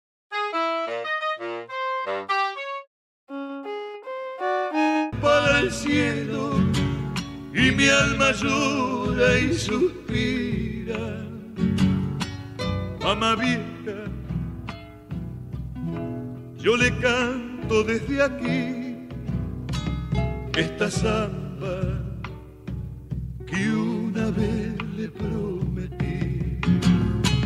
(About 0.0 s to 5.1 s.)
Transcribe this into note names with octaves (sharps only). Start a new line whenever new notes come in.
G#4
E4
A#2
D#5
D#5
A#2
C5
G2
G4
C#5
C#4
G#4
C5
F#4 D5
D#4 G#5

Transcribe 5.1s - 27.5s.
para el cielo y mi alma llora y suspira. Mamá vieja yo le canto desde aquí esta samba que una vez le prometí.